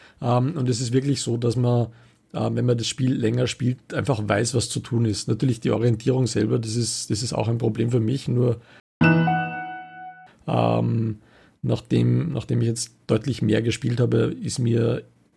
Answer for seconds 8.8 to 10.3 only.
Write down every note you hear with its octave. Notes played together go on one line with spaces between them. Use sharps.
E3 D#4 F#6 E7
F#5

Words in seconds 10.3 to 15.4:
ähm, nachdem, nachdem ich jetzt deutlich mehr gespielt habe, ist mir